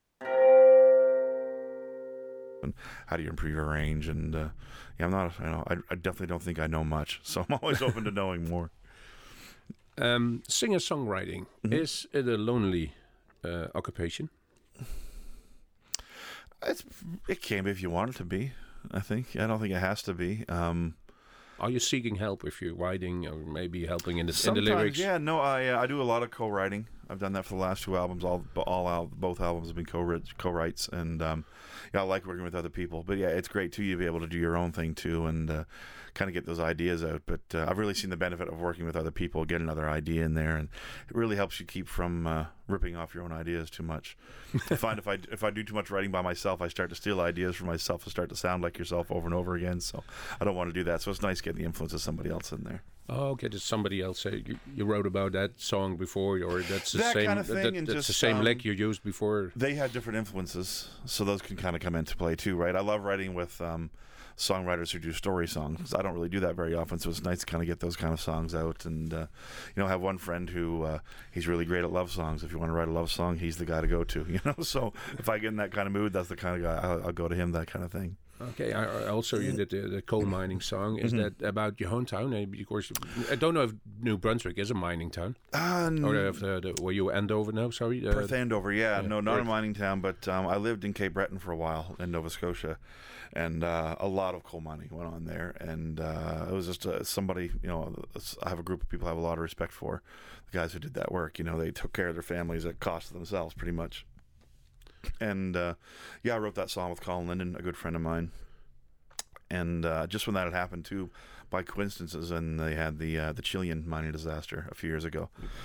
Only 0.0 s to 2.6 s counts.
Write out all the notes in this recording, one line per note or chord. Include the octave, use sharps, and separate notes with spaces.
C3 A#4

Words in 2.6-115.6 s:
and how do you improve your range? And uh, yeah, I'm not, you know, I, I definitely don't think I know much, so I'm always open to knowing more. Um, singer songwriting Mm-hmm. is it a lonely uh, occupation? It's it can be if you want it to be. I think I don't think it has to be. Um, Are you seeking help if you're writing, or maybe helping in the, in the lyrics? yeah. No, I uh, I do a lot of co-writing. I've done that for the last two albums. All all al- both albums have been co co-writes, and um, yeah, I like working with other people. But yeah, it's great too. You be able to do your own thing too, and uh, kind of get those ideas out. But uh, I've really seen the benefit of working with other people, get another idea in there, and it really helps you keep from uh, ripping off your own ideas too much. I find if I if I do too much writing by myself, I start to steal ideas from myself and start to sound like yourself over and over again. So I don't want to do that. So it's nice getting the influence of somebody else in there. Oh, okay. Did somebody else say you, you wrote about that song before, or that's the That same? kind of thing, that- and that's the same um, lick you used before. they had different influences, so those can kind of come into play too, right? I love writing with um, songwriters who do story songs. I don't really do that very often, so it's nice to kind of get those kind of songs out. And uh, you know, I have one friend who uh, he's really great at love songs. If you want to write a love song, he's the guy to go to. You know, so if I get in that kind of mood, that's the kind of guy I'll, I'll go to him. That kind of thing. Okay. I, I also, you did the, the coal mining song. Is Mm-hmm. that about your hometown? Eh, Of course, I don't know if New Brunswick is a mining town, Uh, or if the, the, where you Andover now. Sorry. Uh, Perth Andover, yeah, yeah, no, not a mining town, but um, I lived in Cape Breton for a while in Nova Scotia, and uh, a lot of coal mining went on there, and uh, it was just uh, somebody, you know, I have a group of people I have a lot of respect for, the guys who did that work. You know, they took care of their families at cost of themselves, pretty much. And uh, yeah, I wrote that song with Colin Linden, a good friend of mine. And uh, just when that had happened too, by coincidences, and they had the uh, the Chilean mining disaster a few years ago,